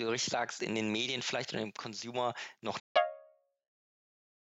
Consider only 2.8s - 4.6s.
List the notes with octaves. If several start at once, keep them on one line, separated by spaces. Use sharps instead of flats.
C#5 D#5 F5